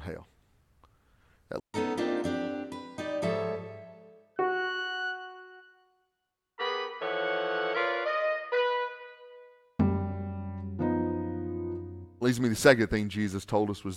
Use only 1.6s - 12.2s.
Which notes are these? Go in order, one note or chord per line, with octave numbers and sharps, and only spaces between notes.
B3 C#4 D#4 A4 A#4
A#3 C4 D4 D#4 F4 G4
C4 D4 G4
B4
D#4 G4 D5
G#2 F3 G3 A4 C#5 E5
F#4 F#6
B3 G4 G#4 A#4 B5
E3 F3 A4 C#5 F#5
F4 A#4 B4 C#5 D5
D#5
B4
F#2 G3
F3 B3 D#4